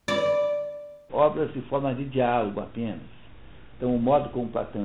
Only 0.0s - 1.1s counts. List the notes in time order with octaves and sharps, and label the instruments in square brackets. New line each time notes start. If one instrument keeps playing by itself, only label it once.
[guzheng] D5